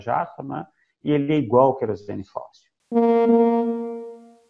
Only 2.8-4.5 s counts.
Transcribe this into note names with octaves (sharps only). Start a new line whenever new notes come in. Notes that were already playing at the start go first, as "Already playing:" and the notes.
A#3
A#3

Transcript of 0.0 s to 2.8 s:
jato, né? e ele é igual ao querosene fóssil.